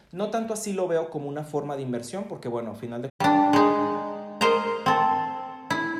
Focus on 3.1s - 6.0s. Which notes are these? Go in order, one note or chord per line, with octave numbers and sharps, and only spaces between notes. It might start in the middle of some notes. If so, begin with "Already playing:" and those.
G3 D4
G#3 D#4
A#4 C5 D#5 A#5
C4 A4
E4